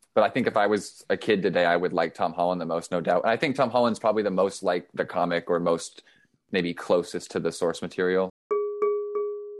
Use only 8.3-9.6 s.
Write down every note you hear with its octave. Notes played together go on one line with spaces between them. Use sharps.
G#4
G#4
G#4